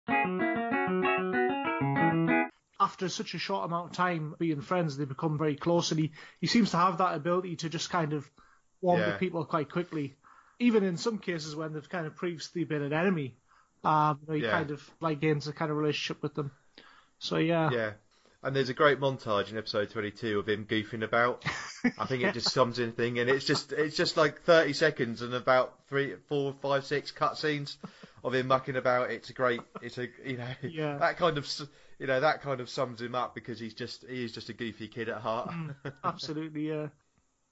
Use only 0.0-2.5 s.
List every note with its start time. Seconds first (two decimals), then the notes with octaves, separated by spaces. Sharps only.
0.08 A#3 C#4 G#4
0.24 F#3
0.39 A#3 E4
0.56 A#3
0.72 C#4 F#4
0.87 F#3
1.02 C#4 F#4 C#5 E5
1.18 F#3
1.33 B3 F#4
1.49 C#4
1.65 E4 A#4
1.81 C#3
1.96 E3 G#3 C#4
2.12 E3
2.28 B3 E4 G#4